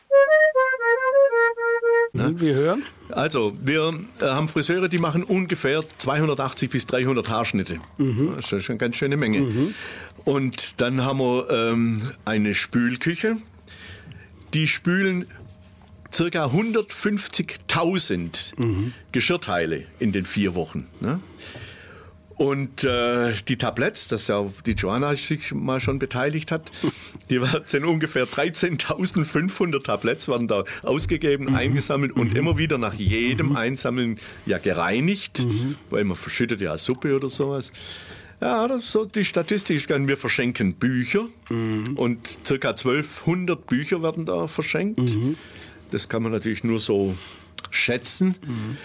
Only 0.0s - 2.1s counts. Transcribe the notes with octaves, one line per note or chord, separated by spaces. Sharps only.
C#5
D#5
C5
A#4
C5
C#5
A#4
A#4
A#4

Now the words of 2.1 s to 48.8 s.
Ne? Wir hören. Also, wir äh, haben Friseure, die machen ungefähr 280 bis 300 Haarschnitte. Das ist schon eine ganz schöne Menge. Und dann haben wir ähm, eine Spülküche. Die spülen circa 150.000 Geschirrteile in den vier Wochen. Ne? Und äh, die Tabletts, das ja die Joanna sich mal schon beteiligt hat, die sind ungefähr 13.500 Tabletts werden da ausgegeben, eingesammelt und immer wieder nach jedem Einsammeln ja gereinigt, weil man verschüttet ja Suppe oder sowas. Ja, das so die Statistik. Wir verschenken Bücher und circa 1200 Bücher werden da verschenkt. Das kann man natürlich nur so schätzen.